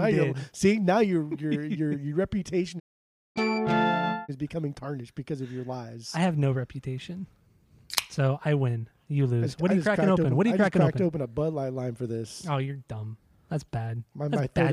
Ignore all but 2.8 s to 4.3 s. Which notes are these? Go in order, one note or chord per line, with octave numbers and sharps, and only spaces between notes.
A3 F#4 A4 D7
D3 F3 A3 F5 A5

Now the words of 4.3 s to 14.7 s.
is becoming tarnished because of your lies. I have no reputation, so I win. You lose. just- what are you cracking cracked open? What are you I cracking cracked open? open a Bud Light Lime for this. Oh, you're dumb. That's bad. my That's my throat bad